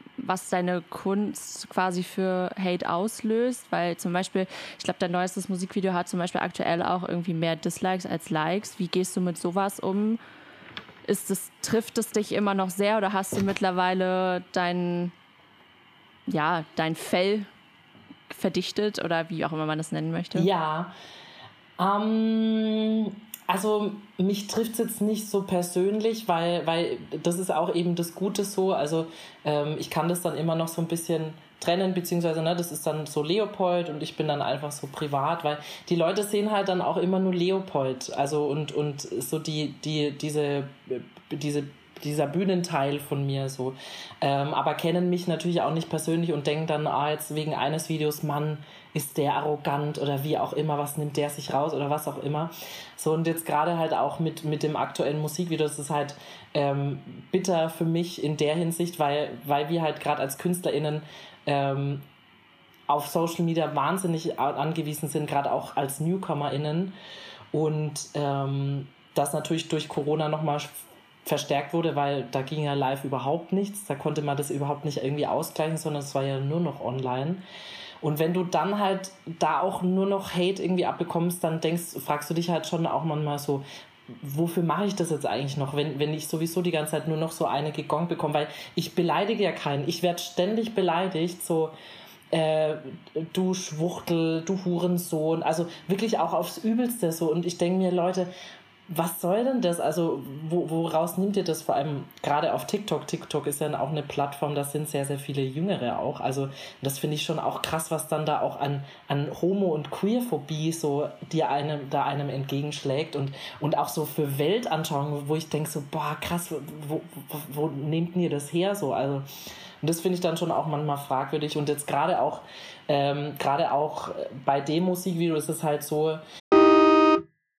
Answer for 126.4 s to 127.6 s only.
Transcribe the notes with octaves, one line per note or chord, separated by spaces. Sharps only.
D#4 E4 G4